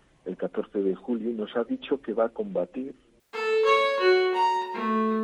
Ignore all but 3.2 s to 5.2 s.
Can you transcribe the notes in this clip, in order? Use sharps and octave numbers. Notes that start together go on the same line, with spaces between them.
A4
C#5
F#4
A#5
A3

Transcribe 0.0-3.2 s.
el 14 de julio, y nos ha dicho que va a combatir,